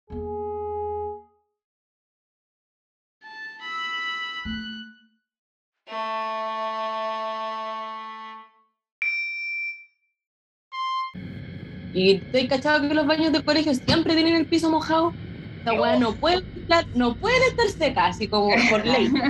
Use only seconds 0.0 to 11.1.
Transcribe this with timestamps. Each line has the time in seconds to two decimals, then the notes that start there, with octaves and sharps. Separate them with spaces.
0.10 E2 A#3 G#4
3.24 A5
3.62 B5 E6
4.45 A3 F#6
5.88 A3 E5
9.02 D7
10.73 C6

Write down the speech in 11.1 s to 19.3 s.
Y estoy cachado que los baños de colegio siempre tienen el piso mojado. Esta weá no puede, estar- no pueden estar secas, así como por ley.